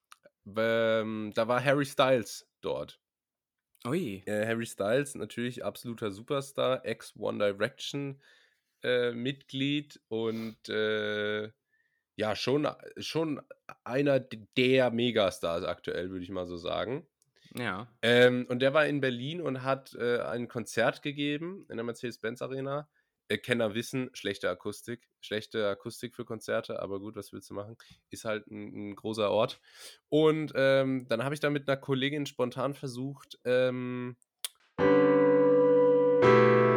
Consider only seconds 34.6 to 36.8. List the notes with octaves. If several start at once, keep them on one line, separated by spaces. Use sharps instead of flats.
D3 G3 C#4 G4 B4
B2 A3 E4 G4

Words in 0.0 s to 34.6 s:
ähm, da war Harry Styles dort. Ui. Äh, Harry Styles, natürlich absoluter Superstar, ex-One Direction äh, Mitglied und äh, ja, schon, schon einer der Megastars aktuell, würde ich mal so sagen. Ja. Ähm, und der war in Berlin und hat äh, ein Konzert gegeben in der Mercedes-Benz Arena Kenner wissen, schlechte Akustik, schlechte Akustik für Konzerte, aber gut, was willst du machen? Ist halt ein, ein großer Ort. Und ähm, dann habe ich da mit einer Kollegin spontan versucht, ähm,